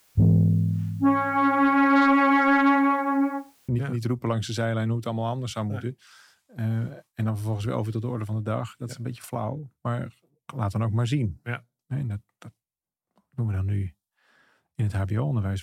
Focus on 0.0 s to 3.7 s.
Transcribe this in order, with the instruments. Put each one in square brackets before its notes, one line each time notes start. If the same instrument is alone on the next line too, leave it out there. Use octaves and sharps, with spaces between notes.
[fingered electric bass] G#2 E3 G#3 B3
[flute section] C#4